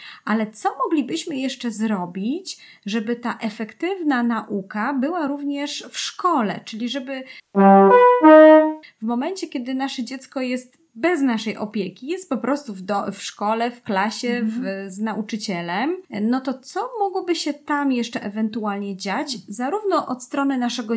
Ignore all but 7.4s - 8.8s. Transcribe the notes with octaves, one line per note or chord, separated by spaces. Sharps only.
G3
B4
D#4